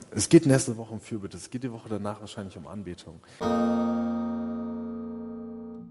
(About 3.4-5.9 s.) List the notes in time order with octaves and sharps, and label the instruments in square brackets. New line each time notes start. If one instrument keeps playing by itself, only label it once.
[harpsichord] F2 A#3 D#4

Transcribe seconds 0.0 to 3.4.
Es geht nächste Woche um Fürbitte, es geht die Woche danach wahrscheinlich um Anbetung.